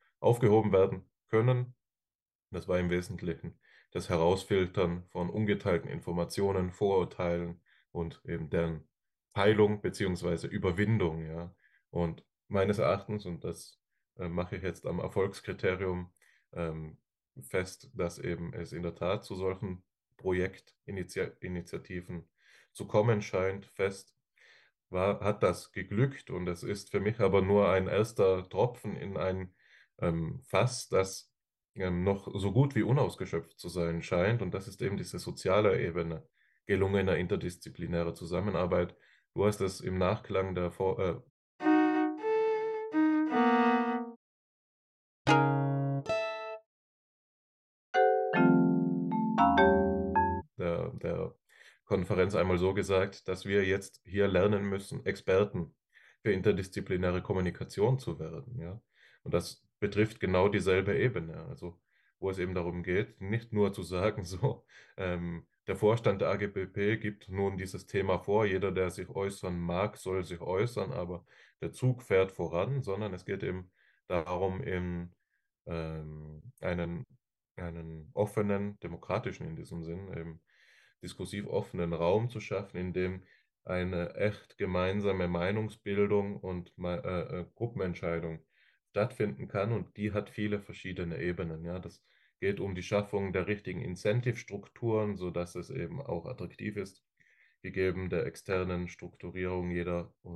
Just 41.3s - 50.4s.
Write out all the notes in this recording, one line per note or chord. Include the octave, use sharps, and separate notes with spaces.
D#4 F#4
A4
D#4
A#3 B3
C#3 D#4 G#4 A#4
A4 E5
G4 A4 C5 F#5 F#6
D#3 F3 G3 A3 C4 F4
A3
D#2 C#4 F5 A#5 B5 E6
F2 G3 G4 C#5
F2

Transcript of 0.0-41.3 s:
aufgehoben werden können. Das war im Wesentlichen das Herausfiltern von ungeteilten Informationen, Vorurteilen und eben deren Heilung beziehungsweise Überwindung. Ja. Und meines Erachtens, und das äh, mache ich jetzt am Erfolgskriterium ähm, fest, dass eben es in der Tat zu solchen Projektinitiativen zu kommen scheint, fest, war, hat das geglückt und es ist für mich aber nur ein erster Tropfen in ein ähm, Fass, das ähm, noch so gut wie unausgeschöpft zu sein scheint. Und das ist eben diese soziale Ebene gelungener interdisziplinärer Zusammenarbeit. Du hast es im Nachklang der, äh,